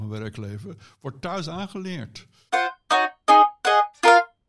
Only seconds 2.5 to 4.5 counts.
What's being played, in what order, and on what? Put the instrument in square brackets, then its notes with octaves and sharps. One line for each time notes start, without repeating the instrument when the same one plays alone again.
[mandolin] F4 C5 F#5
D#4 F#4 C#5
D#4 G#4 D#5
G#4 D#5 F#5
F4 A#4 F5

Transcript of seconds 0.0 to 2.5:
hun werkleven, wordt thuis aangeleerd.